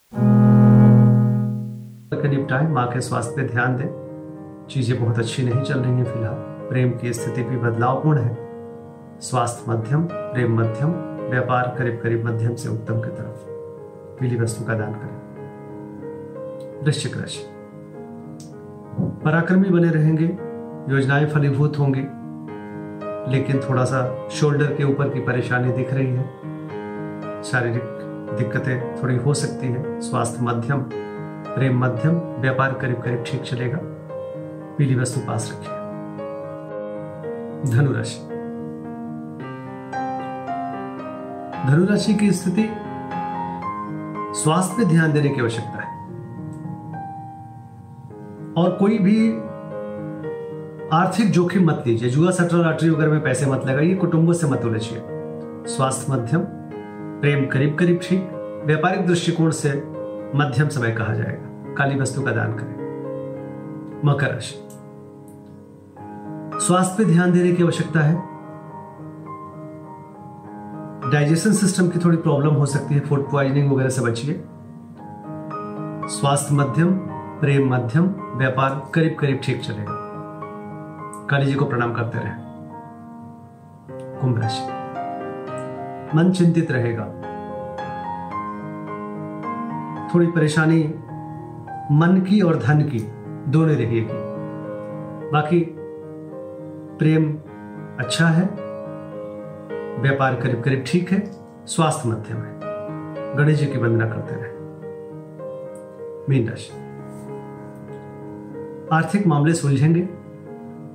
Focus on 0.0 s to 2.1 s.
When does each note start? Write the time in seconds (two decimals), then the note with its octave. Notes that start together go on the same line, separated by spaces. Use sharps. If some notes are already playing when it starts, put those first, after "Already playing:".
0.14 B2 G#3